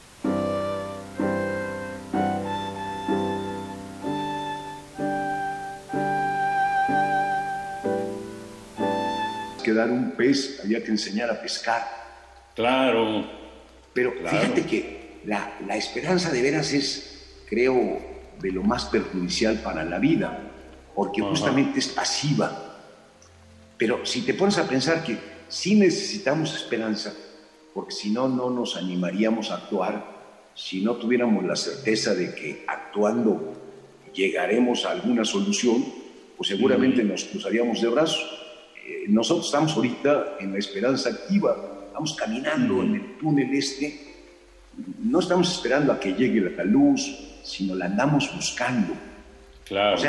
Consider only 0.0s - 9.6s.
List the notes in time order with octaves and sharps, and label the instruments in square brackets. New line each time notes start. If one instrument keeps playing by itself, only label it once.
[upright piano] G2 E3 G3 C4 G4 [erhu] D5
[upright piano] G2 E3 G3 C4 G4 [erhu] C5
[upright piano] G2 E3 G3 C4 G4 [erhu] F#5
[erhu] A5
A5
[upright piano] G2 E3 G3 C4 G4
[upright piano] D3 G3 D4 [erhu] A5
[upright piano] D3 G3 D4 [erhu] G5
[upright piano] D3 G3 D4 [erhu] G5
[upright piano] D3 G3 D4
A2 G3 D4 G4 B4
[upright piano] A2 G3 D4 G4 B4 [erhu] A5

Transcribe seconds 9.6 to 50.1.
que dar un pez había que enseñar a pescar. Claro. Pero fíjate que la, la esperanza de veras es, creo, de lo más perjudicial para la vida, porque justamente es pasiva. Pero si te pones a pensar que sí necesitamos esperanza, porque si no, no nos animaríamos a actuar, si no tuviéramos la certeza de que actuando llegaremos a alguna solución, pues seguramente nos cruzaríamos de brazos. Eh, nosotros estamos ahorita en la esperanza activa, estamos caminando en el túnel este, no estamos esperando a que llegue la luz, sino la andamos buscando. Claro,